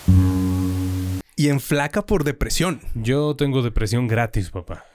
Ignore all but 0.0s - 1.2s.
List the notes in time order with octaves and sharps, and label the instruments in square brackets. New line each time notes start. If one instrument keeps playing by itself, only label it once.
[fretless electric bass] F#2